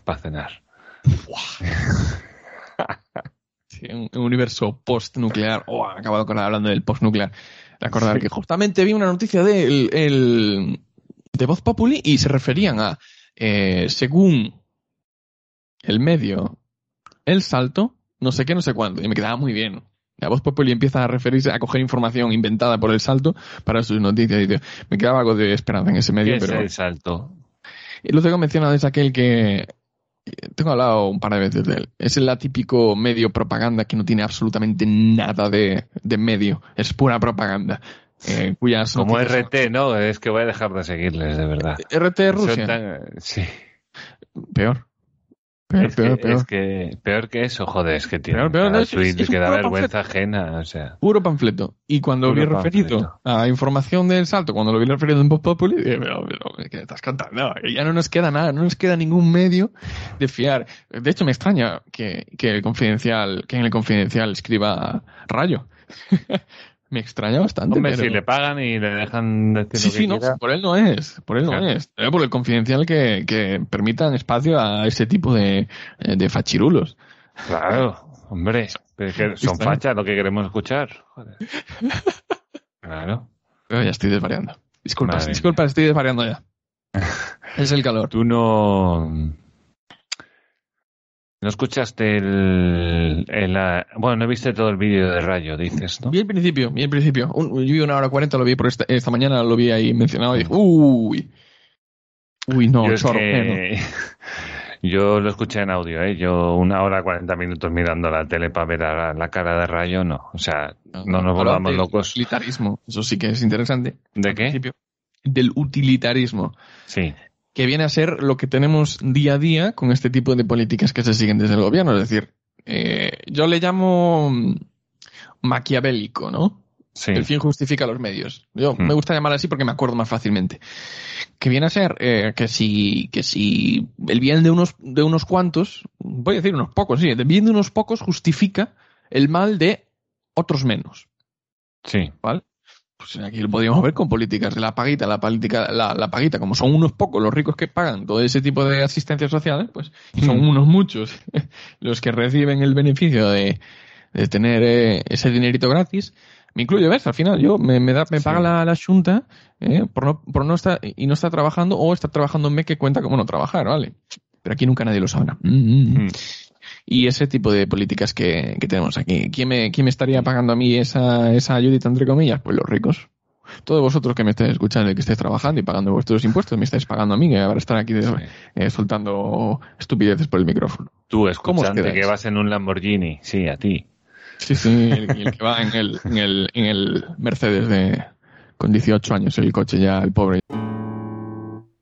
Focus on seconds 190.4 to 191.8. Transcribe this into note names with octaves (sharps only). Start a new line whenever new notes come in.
F2 A2 G#3 D4 G#4 A4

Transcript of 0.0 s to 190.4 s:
para cenar. Sí, un, un universo post-nuclear. Oh, acabado con hablando del post-nuclear. De acordar que justamente vi una noticia de, el, el- de Voz Populi y se referían a, eh, según el medio, el salto, no sé qué, no sé cuánto. Y me quedaba muy bien. La Voz Populi empieza a referirse a coger información inventada por el salto para sus noticias. Y me quedaba algo de esperanza en ese medio, ¿Qué es pero... el salto? Y lo tengo mencionado es aquel que tengo hablado un par de veces de él. Es el típico medio propaganda que no tiene absolutamente nada de, de medio. Es pura propaganda. Eh, cuyas Como RT, ¿no? Es que voy a dejar de seguirles, de verdad. RT Rusia. tan- Sí. Peor. Peor, Es peor, que, peor. es que peor que eso, joder, es que tiene Peor, no, es- es que da vergüenza ajena, o sea. Puro panfleto. Y cuando Puro vi referido panfleto. a información del salto, cuando lo vi referido en Voz Populi, dije, pero, pero, ¿qué estás contando? Ya no nos queda nada, no nos queda ningún medio de fiar. De hecho, me extraña que, que el confidencial, que en el confidencial escriba Rayo. me extraña bastante. Hombre, pero- si le pagan y le dejan decir Sí, lo que sí, no, por él no es, por él no Claro. es. Pero por el confidencial que, que permitan espacio a ese tipo de, eh, de fachirulos. Claro, hombre, pero es que son fachas lo que queremos escuchar. Joder. Claro. Pero ya estoy desvariando. Disculpas, Madre disculpas, estoy desvariando ya. es el calor. Tú no. ¿No escuchaste el, el, Bueno, no viste todo el vídeo de Rayo, dices, ¿no? Vi el principio, vi el principio. Un, yo vi una hora cuarenta, lo vi por esta, esta mañana, lo vi ahí mencionado y dije, uy. Uy, no, yo, chorro, que- eh, yo lo escuché en audio, ¿eh? Yo una hora cuarenta minutos mirando la tele para ver a la, la cara de Rayo, no. O sea, no, nos volvamos del locos. Utilitarismo, eso sí que es interesante. ¿De Al qué? principio. Del utilitarismo. Sí. Que viene a ser lo que tenemos día a día con este tipo de políticas que se siguen desde el gobierno. Es decir, eh, yo le llamo mm, maquiavélico, ¿no? Sí. El fin justifica los medios. Yo Mm. me gusta llamar así porque me acuerdo más fácilmente. Que viene a ser eh, que si que si el bien de unos de unos cuantos, voy a decir unos pocos, sí, el bien de unos pocos justifica el mal de otros menos, Sí. ¿vale? Pues aquí lo podríamos ver con políticas de la paguita, la política, la, la paguita, como son unos pocos los ricos que pagan todo ese tipo de asistencias sociales, pues son Mm. unos muchos los que reciben el beneficio de, de tener eh, ese dinerito gratis. Me incluyo, ¿ves? Al final yo me, me da, me Sí. paga la, la junta eh, por no, por no estar, y no estar trabajando o estar trabajando en mes que cuenta como no trabajar, ¿vale? Pero aquí nunca nadie lo sabrá. Mm, mm, mm. Y ese tipo de políticas que, que tenemos aquí. ¿Quién me, ¿Quién me estaría pagando a mí esa, esa ayudita, entre comillas? Pues los ricos. Todos vosotros que me estáis escuchando y que estáis trabajando y pagando vuestros impuestos, me estáis pagando a mí, que ahora estar aquí eh, soltando estupideces por el micrófono. Tú, ¿Cómo os escuchante, que vas en un Lamborghini. Sí, a ti. Sí, sí, el que va en el, en el, en el Mercedes de, con 18 años, el coche ya, el pobre